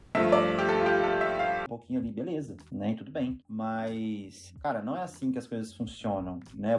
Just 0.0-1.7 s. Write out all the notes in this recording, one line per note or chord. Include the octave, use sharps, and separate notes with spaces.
G2 F3 A3 E5
D5
G4
A4
F4
G4
A4
E5
F5